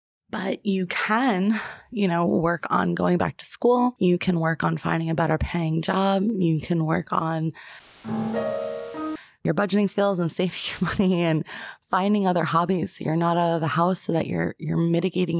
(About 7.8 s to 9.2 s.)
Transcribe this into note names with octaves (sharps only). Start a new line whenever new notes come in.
D#1 A2
A#4 C#5 D#5 E5
D#4 D#6